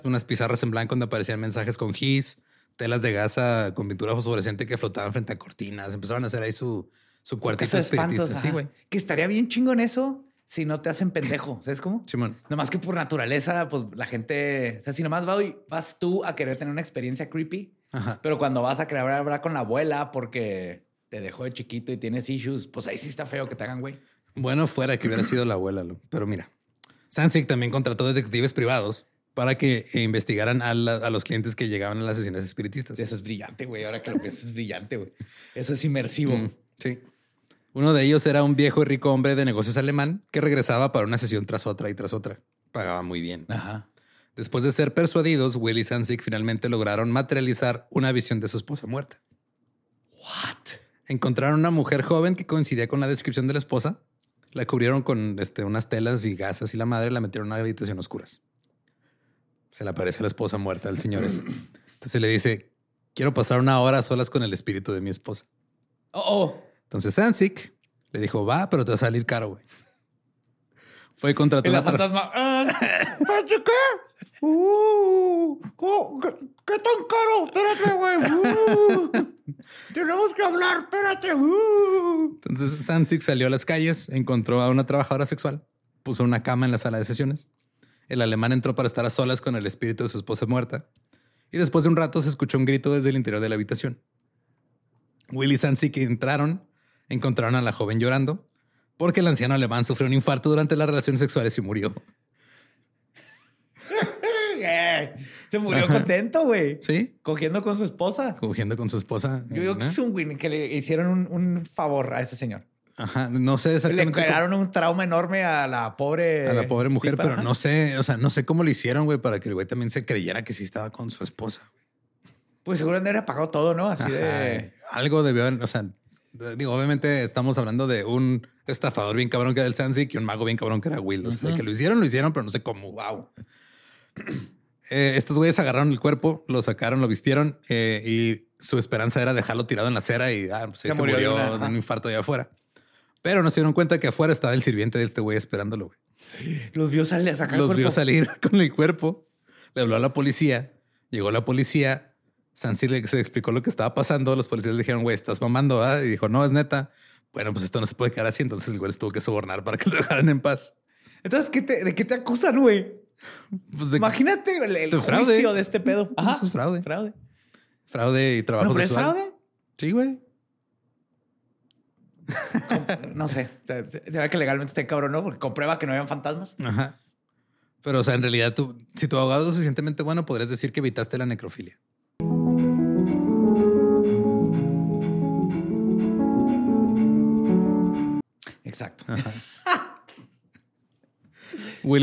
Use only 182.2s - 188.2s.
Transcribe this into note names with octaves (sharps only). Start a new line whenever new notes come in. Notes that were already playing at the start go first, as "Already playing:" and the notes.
Already playing: E3 G#3
B3
B3
B4
E4
F#3
D4
A3
G#3
G#4
C#4
G#3
A2
C#4
E3
C#3
G#3
G#3
E3
C#4
F#3
E4
A3
F#3
E4
C#4
B2
C#4
A3
A3
D3
D4
A3
F#3
D4
F#3
D3